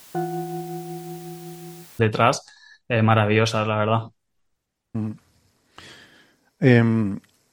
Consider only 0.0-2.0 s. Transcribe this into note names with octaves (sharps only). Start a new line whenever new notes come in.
E3 F4 F#5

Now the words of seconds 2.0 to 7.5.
detrás, eh, maravillosas, la verdad. Mm. Eh,